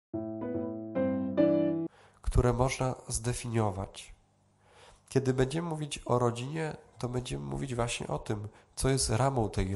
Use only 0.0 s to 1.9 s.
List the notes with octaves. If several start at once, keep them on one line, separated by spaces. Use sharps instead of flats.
A2
B3 B4
A2
G2 C4 C5
E3 D4 D5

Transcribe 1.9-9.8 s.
które można zdefiniować. Kiedy będziemy mówić o rodzinie, to będziemy mówić właśnie o tym, co jest ramą tej